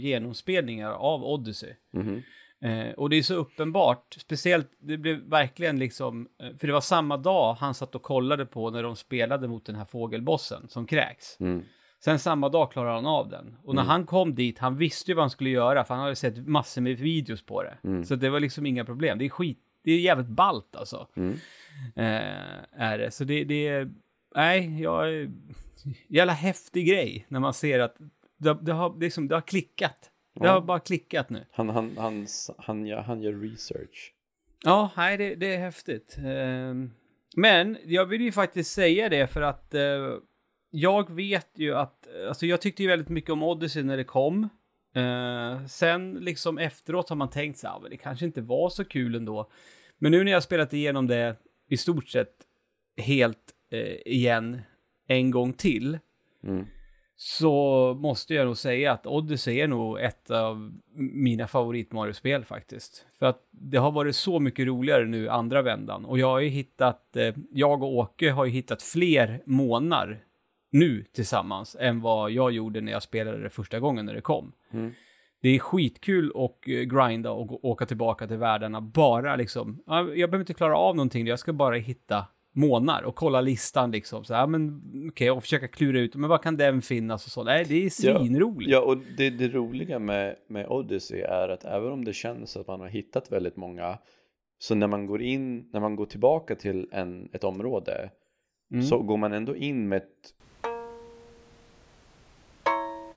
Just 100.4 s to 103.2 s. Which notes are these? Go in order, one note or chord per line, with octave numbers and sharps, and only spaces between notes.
A#3
E4 C#5 A#5 C6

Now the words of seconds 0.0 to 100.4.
genomspelningar av Odyssey. Mhm. Eh, och det är så uppenbart, speciellt, det blev verkligen liksom, eh, för det var samma dag han satt och kollade på när de spelade mot den här fågelbossen som kräks. Mm. Sen samma dag klarade han av den. Och när Mm. han kom dit, han visste ju vad han skulle göra, för han hade sett massor med videos på det. Mm. Så det var liksom inga problem. Det är skit, det är jävligt ballt alltså. Mm. Eh, är det. Så det, det är, nej, jag, jävla häftig grej när man ser att det, det, har, liksom, det har klickat. Det Ja. har bara klickat nu. Han, han, han, han, gör, han gör research. Ja, nej, det, det är häftigt. Ehm, men jag vill ju faktiskt säga det för att eh, jag vet ju att, alltså jag tyckte ju väldigt mycket om Odyssey när det kom. Eh, sen liksom efteråt har man tänkt så här, "Ah, men det kanske inte var så kul ändå. Men nu när jag har spelat igenom det i stort sett helt eh, igen en gång till, Mm. så måste jag nog säga att Odyssey är nog ett av mina favorit Mario-spel faktiskt. För att det har varit så mycket roligare nu andra vändan. Och jag har ju hittat, eh, jag och Åke har ju hittat fler månar nu tillsammans än vad jag gjorde när jag spelade det första gången när det kom. Mm. Det är skitkul att eh, grinda och åka tillbaka till världarna. Bara liksom, ja, jag behöver inte klara av någonting, jag ska bara hitta månar och kolla listan liksom. Så ja, men okej, och försöka klura ut, men vad kan den finnas och så. Nej, det är svinroligt. Ja, och det, det roliga med, med Odyssey är att även om det känns att man har hittat väldigt många så när man går in, när man går tillbaka till en, ett område Mm. så går man ändå in med ett